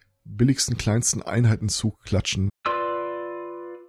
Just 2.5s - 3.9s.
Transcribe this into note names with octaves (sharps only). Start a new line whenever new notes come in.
F4 B4 D5 C6 E6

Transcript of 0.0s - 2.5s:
billigsten, kleinsten Einheiten zuklatschen.